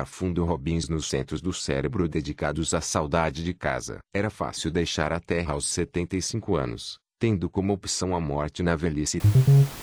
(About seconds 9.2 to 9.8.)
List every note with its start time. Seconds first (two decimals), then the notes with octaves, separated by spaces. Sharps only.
9.24 G#2
9.35 C3
9.47 C#3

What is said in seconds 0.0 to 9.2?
fundo Robins nos centros do cérebro dedicados à saudade de casa. Era fácil deixar a Terra aos 75 anos, tendo como opção a morte na velhice